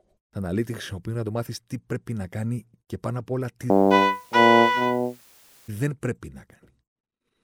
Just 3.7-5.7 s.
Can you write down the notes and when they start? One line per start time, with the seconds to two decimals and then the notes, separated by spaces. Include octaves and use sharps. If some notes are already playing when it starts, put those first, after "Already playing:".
Already playing: G2
3.91 B4
4.33 A#2 B4
4.77 B2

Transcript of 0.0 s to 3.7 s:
Τα αναλύτη χρησιμοποιούν να το μάθεις τι πρέπει να κάνει και πάνω απ' όλα τι